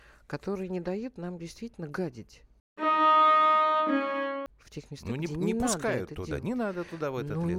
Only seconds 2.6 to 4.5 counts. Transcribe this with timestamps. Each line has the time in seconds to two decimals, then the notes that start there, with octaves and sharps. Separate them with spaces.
2.80 D#4
3.89 C#4